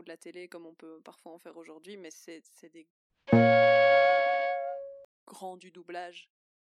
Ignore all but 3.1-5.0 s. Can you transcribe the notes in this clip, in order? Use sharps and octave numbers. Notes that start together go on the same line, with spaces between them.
A#2 C#5 F5